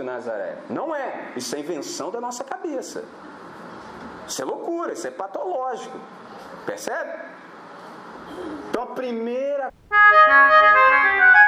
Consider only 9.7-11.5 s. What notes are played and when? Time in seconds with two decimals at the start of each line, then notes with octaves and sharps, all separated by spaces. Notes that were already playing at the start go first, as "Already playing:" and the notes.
9.92 G#4
10.12 D#5
10.29 C#4
10.47 D#5
10.61 G#4
10.74 C5
10.90 C#4
11.04 G4
11.20 F#5
11.34 G#5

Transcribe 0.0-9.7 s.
Nazaré. Não é. Isso é invenção da nossa cabeça. Isso é loucura, isso é patológico. Percebe? Então a primeira